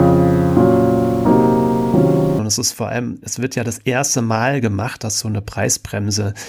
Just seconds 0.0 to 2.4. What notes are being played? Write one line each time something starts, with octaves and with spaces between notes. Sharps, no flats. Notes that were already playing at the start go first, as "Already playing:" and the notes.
Already playing: F2 C#3 F3
A#2 F#3 C#4
C3 F#3 A#3 D#4
C3 D#3 F#3 C#4 F4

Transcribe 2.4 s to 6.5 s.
Und es ist vor allem, es wird ja das erste Mal gemacht, dass so eine Preisbremse